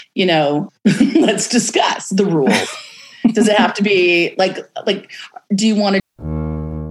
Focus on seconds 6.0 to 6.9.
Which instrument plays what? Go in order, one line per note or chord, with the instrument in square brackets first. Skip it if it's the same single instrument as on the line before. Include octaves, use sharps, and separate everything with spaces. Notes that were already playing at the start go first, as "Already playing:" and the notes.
[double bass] D#2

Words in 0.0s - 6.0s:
You know, let's discuss the rules. Does it have to be like like do you want to